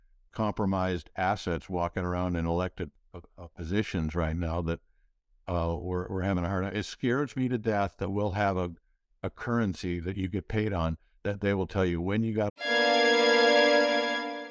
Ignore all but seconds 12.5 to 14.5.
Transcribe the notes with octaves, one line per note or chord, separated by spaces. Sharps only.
A#3 B3 D4 D5 F5 G#6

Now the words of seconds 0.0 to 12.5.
compromised assets walking around in elected uh, uh positions right now that uh, we're, we're having a hard time. It scares me to death that we'll have a, a currency that you get paid on that they will tell you when you got